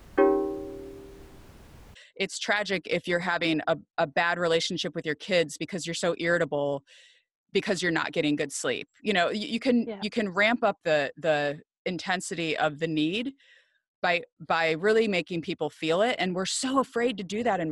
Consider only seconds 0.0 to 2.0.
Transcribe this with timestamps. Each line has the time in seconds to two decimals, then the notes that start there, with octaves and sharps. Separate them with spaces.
0.18 C#4 D#4 F4 G4 A#4 C#5